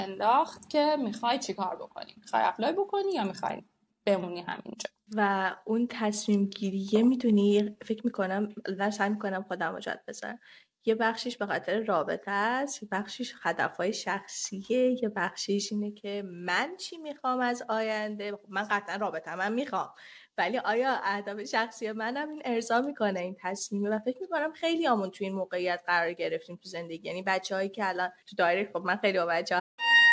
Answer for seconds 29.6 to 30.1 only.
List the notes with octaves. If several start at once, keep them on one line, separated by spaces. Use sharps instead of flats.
A#5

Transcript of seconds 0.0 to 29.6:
انداخت که می‌خوای چیکار بکنی؟ می‌خوای apply بکنی یا می‌خوای بمونی همینجا؟ و اون تصمیم گیریه می‌دونی فکر می‌کنم در سعی می‌کنم خودم رو جات بذارم. یه بخشیش به خاطر رابطه است یه بخشیش هدفهای شخصیه یه بخشیش اینه که من چی می‌خوام از آینده؟ خب من قطعا رابطه من می‌خوام. ولی آیا اهداف شخصی منم این ارضا می‌کنه این تصمیمه؟ و فکر می‌کنم خیلیامون تو این موقعیت قرار گرفتیم تو زندگی. یعنی بچههایی که الان تو دایره خب من خیلی با بچه ها